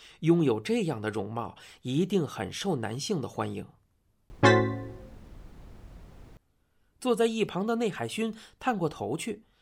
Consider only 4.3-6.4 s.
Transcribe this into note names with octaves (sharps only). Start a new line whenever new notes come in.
A2 C#4 F#4 C5 A6 B6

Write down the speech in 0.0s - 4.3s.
拥有这样的容貌一定很受男性的欢迎。